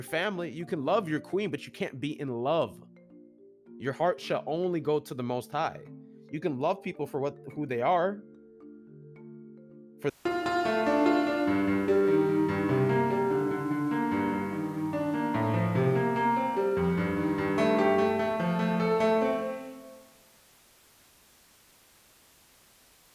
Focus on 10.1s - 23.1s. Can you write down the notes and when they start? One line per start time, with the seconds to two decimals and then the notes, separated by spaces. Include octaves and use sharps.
10.25 F4
10.46 F4
10.65 A3
10.86 D4
11.06 F4
11.27 D4
11.47 G2
11.67 G2
11.88 G3
12.08 D#3
12.29 D#3
12.49 G2
12.69 C3
12.89 A#3
13.10 G3
13.30 D3
13.51 D3
13.71 D3
13.91 A#3
14.12 G2
14.32 G2
14.53 D#3
14.73 D#3
14.93 D4
15.14 A#3
15.34 A2
15.54 F3
15.75 C3
15.95 A#3
16.16 A#3
16.36 C4
16.56 G3
16.76 F2
16.97 G2
17.17 D#3
17.38 G2
17.58 A3
17.78 G4
17.98 A3
18.19 A3
18.40 F3
18.59 A3
18.80 A4
19.00 A3
19.21 C4